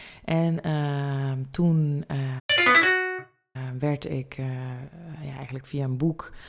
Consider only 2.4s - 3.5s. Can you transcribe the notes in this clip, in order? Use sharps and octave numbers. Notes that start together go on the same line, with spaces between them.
D5
F4
B3
E4
F#4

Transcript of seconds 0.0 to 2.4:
En uh, toen uh,